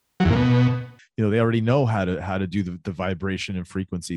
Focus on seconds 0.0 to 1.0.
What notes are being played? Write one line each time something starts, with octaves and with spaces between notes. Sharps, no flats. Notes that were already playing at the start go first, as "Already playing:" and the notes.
F#3
E2
A#2
B2